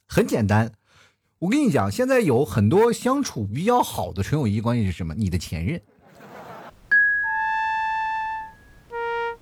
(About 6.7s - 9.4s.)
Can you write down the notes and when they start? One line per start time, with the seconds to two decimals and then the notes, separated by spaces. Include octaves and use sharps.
6.92 G#6
7.26 A5
8.93 A#4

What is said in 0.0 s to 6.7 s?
很简单，我跟你讲，现在有很多相处比较好的纯友谊关系是什么？你的前任。